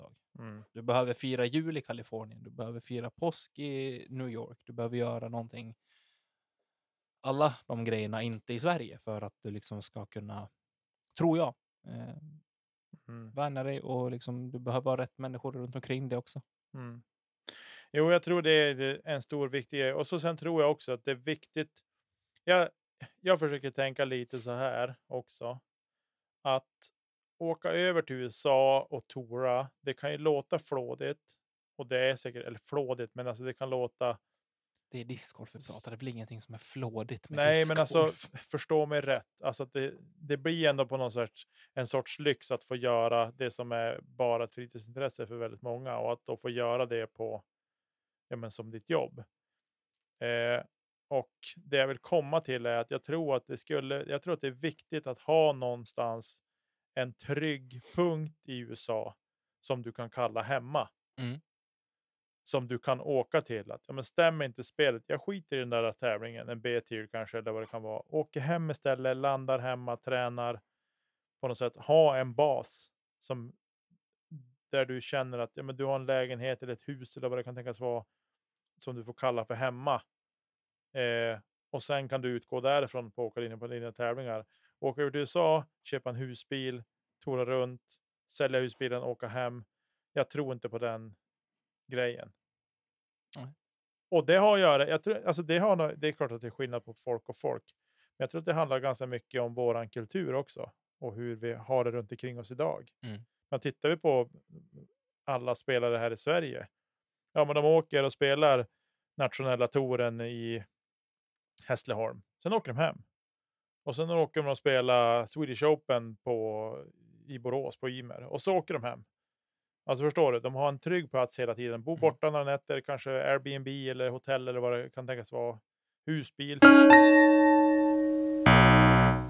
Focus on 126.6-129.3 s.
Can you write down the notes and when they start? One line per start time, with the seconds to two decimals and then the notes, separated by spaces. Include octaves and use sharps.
126.62 C#4 D#4 C#5 F6
126.90 A5 A#6
128.46 B1